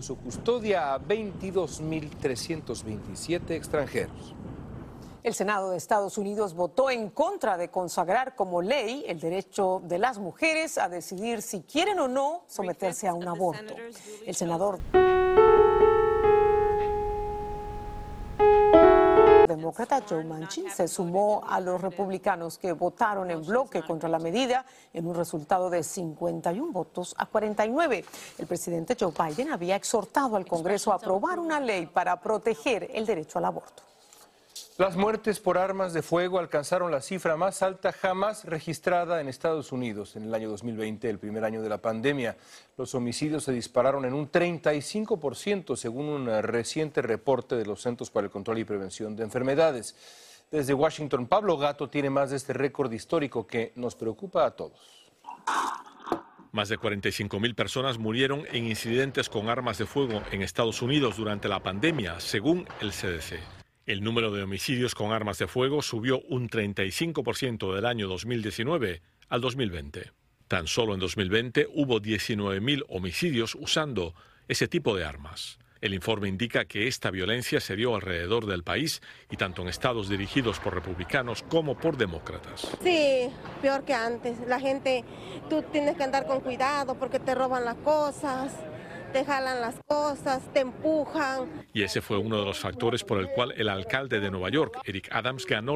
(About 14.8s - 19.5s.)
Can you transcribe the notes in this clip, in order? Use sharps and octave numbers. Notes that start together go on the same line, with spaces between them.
F#4
A4
G#4
A4
A4
G#4
G#4
E4
F#4
A4
G#4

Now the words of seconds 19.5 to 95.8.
demócrata Joe Manchin se sumó a los republicanos que votaron en bloque contra la medida en un resultado de 51 votos a 49. El presidente Joe Biden había exhortado al Congreso a aprobar una ley para proteger el derecho al aborto. Las muertes por armas de fuego alcanzaron la cifra más alta jamás registrada en Estados Unidos en el año 2020, el primer año de la pandemia. Los homicidios se dispararon en un 35% según un reciente reporte de los Centros para el Control y Prevención de Enfermedades. Desde Washington, Pablo Gato tiene más de este récord histórico que nos preocupa a todos. Más de 45 mil personas murieron en incidentes con armas de fuego en Estados Unidos durante la pandemia, según el CDC. El número de homicidios con armas de fuego subió un 35% del año 2019 al 2020. Tan solo en 2020 hubo 19.000 homicidios usando ese tipo de armas. El informe indica que esta violencia se dio alrededor del país y tanto en estados dirigidos por republicanos como por demócratas. Sí, peor que antes. La gente, tú tienes que andar con cuidado porque te roban las cosas te jalan las cosas, te empujan. Y ese fue uno de los factores por el cual el alcalde de Nueva York, Eric Adams, ganó